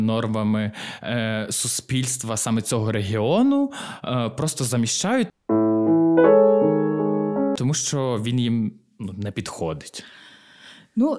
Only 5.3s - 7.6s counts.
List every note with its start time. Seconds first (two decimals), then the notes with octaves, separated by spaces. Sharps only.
5.49 A2
5.86 E3
6.17 B4
6.23 G#3 A4 C#5
6.61 D#3
6.99 G#3
7.36 C#4